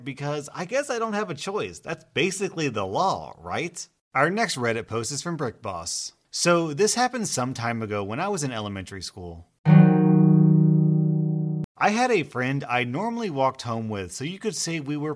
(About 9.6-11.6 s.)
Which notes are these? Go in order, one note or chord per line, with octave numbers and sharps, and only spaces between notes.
D#3 F#3 G3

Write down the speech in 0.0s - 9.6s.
because I guess I don't have a choice. That's basically the law, right? Our next Reddit post is from Brick Boss. So this happened some time ago when I was in elementary school.